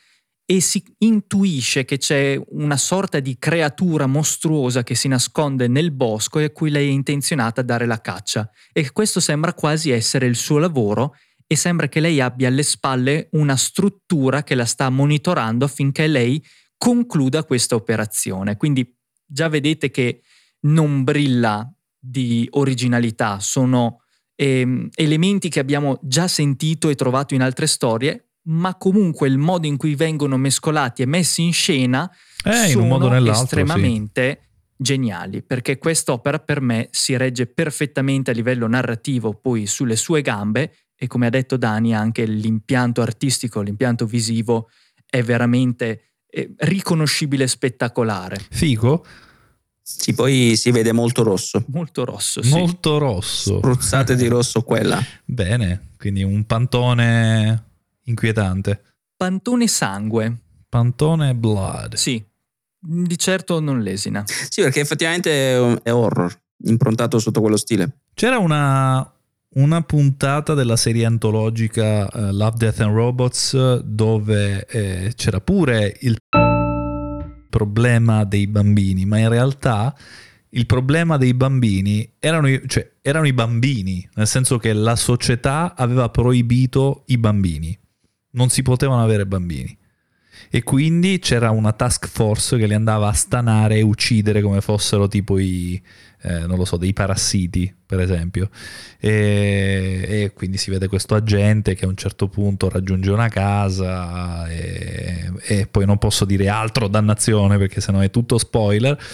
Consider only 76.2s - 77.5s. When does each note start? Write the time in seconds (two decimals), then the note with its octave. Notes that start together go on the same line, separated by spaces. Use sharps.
76.33 A#1 D4 E6